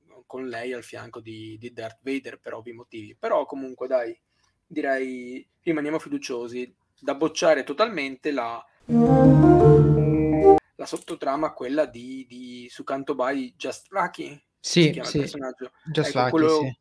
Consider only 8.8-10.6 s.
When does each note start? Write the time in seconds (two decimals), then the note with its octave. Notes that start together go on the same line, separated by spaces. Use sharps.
8.89 D#3 A#3
9.06 D2 C4
9.25 D2 D#4
9.43 D#3 F4
9.60 D2 A4
9.79 D2
9.97 D#3
10.14 D#3
10.33 D#3
10.41 G4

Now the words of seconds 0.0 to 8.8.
con lei al fianco di, di Darth Vader per ovvi motivi però comunque dai direi rimaniamo fiduciosi da bocciare totalmente la,